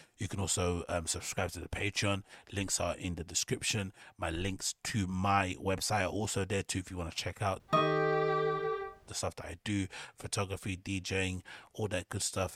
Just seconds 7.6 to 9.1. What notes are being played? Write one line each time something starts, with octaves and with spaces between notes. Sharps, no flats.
D#3 G4 A4 D#5 C#6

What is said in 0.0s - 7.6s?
You can also um, subscribe to the Patreon. Links are in the description. My links to my website are also there too if you want to check out